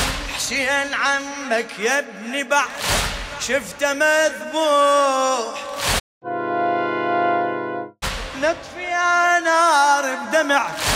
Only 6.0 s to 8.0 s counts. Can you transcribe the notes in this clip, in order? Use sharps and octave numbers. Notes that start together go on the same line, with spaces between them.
G#2 C3 F4 B4 F5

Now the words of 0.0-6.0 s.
حسين عمك يا ابني بعد شفته مذبوح.